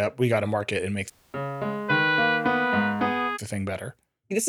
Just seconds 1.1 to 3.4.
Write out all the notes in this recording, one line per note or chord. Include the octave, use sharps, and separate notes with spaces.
C#3
G#3
D#3 B4
A#3
B3 B4
G#2
B3 G#4